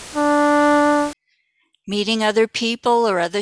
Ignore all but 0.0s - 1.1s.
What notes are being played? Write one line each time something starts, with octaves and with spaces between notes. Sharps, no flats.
D4